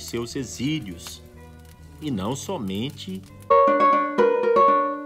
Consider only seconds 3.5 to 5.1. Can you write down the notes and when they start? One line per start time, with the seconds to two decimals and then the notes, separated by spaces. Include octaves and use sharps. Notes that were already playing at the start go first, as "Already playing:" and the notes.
Already playing: A#4 C#5
3.67 D4
3.80 C#5
3.93 D4
4.18 A#4 B4
4.43 A#4
4.56 C#5
4.68 D4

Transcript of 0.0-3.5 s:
seus exílios e não somente